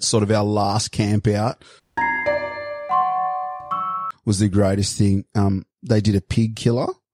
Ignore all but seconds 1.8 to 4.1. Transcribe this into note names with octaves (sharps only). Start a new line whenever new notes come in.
A#5 G#6 C7
D5
F#5 C6 C#6
C#6 E6